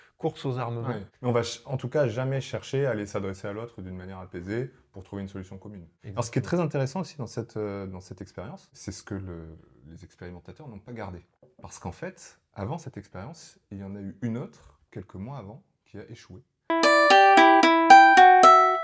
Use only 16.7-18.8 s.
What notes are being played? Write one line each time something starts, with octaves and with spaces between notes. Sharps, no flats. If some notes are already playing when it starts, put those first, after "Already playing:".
Already playing: E4
D5
G4
E4
E4
G5
F#4
E5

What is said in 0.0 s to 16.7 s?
course aux armements. Ouais. Mais on va en tout cas jamais chercher à aller s'adresser à l'autre d'une manière apaisée pour trouver une solution commune. Alors ce qui est très intéressant aussi dans cette, euh, dans cette expérience, c'est ce que le- les expérimentateurs n'ont pas gardé. Parce qu'en fait, avant cette expérience, il y en a eu une autre, quelques mois avant, qui a échoué